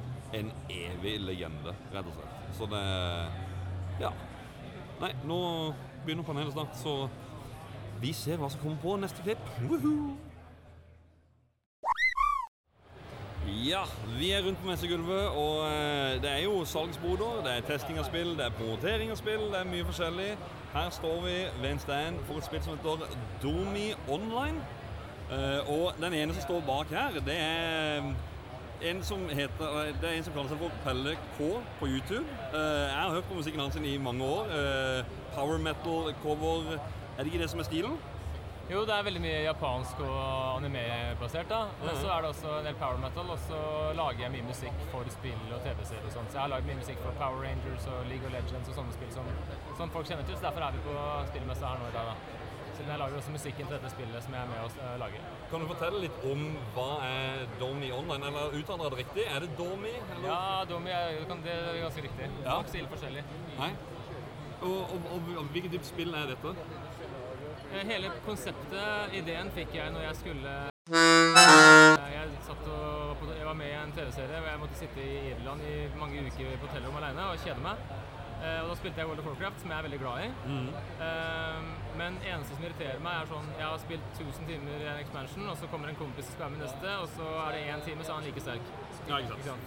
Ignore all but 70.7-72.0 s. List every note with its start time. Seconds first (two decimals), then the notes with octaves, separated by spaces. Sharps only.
70.90 E3
71.36 F3 F#5 E6
71.48 D#3 A#4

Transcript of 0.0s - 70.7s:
en evig legende, rett og slett. Så det Ja. Nei, nå begynner panelet snart, så vi ser hva som kommer på neste klipp. Woohoo! Ja, vi er rundt på messegulvet, og eh, det er jo salgsboder, det er testing av spill, det er promotering av spill, det er mye forskjellig. Her står vi ved en stand for et spill som heter Domi Online. Eh, og den ene som står bak her, det er en som heter eh, Det er en som kaller seg for Pelle K på YouTube. Eh, jeg har hørt på musikken hans i mange år. Eh, power metal, cover Er det ikke det som er stilen? Jo, det er veldig mye japansk og anime-basert, da. Men så er det også en del power metal, og så lager jeg mye musikk for spill og TV-serier og sånn. Så jeg har lagd mye musikk for Power Rangers og League of Legends og sånne spill som, som folk kjenner til. Så derfor er vi på spillmessa her nå i dag, da. Siden jeg lager også musikken til dette spillet som jeg er med og uh, lage. Kan du fortelle litt om hva er Domi Online? Eller uttaler jeg det riktig? Er det Domi? Eller? Ja, Domi er, det er ganske riktig. Det Ja. er så ille forskjellig. Nei? Og, og, og, og hvilket type spill er dette? Eh, Hele konseptet, ideen, fikk jeg når jeg skulle